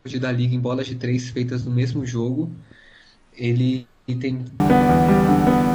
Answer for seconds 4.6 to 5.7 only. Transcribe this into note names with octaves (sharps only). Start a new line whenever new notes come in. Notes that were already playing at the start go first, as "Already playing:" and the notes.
Already playing: E2 D3 G3
B3
E2
G3
D3
B3